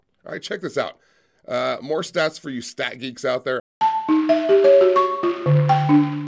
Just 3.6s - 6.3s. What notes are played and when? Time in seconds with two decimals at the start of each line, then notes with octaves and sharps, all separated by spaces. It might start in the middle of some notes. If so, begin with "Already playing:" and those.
3.81 A5
4.09 D#4
4.29 E5
4.49 G4
4.64 C#5
4.81 F#4
4.96 C#6
5.23 F4
5.46 D3
5.69 G5
5.89 D4